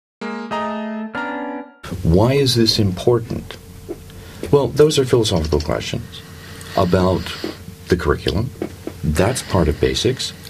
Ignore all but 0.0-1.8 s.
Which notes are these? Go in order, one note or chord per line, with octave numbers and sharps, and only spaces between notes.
G#3 A#3
A3 G#4 D#5 A#5
B3 C#4 D4 A#5 F6